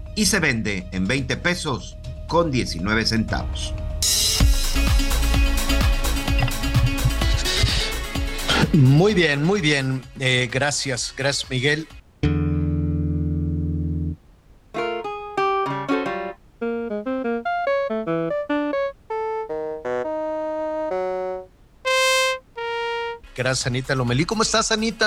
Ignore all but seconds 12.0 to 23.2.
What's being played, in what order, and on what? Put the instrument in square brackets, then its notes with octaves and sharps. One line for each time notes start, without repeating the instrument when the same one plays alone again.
[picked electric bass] E2 D3
[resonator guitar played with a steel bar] A3 F4 A#4
G#4
G4
C#3 G3
C#4 D4 F#4 A4 C5
F#3 G3 F4
[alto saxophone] A#3
G#3
C4
A#3
F5
C#5
A3
E3
D5
D4
C#5
[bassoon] A4
D#3
B2
D#4
F#3
[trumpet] C5
A#4